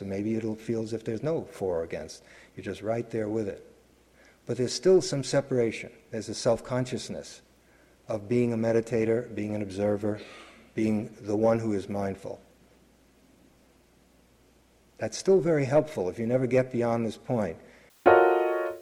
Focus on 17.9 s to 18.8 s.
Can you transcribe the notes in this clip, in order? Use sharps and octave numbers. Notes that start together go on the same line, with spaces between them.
F4 F#4 A4 A#4 C#5 D#5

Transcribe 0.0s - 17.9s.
So maybe it'll feel as if there's no for or against. You're just right there with it. But there's still some separation. There's a self consciousness of being a meditator, being an observer, being the one who is mindful. That's still very helpful if you never get beyond this point.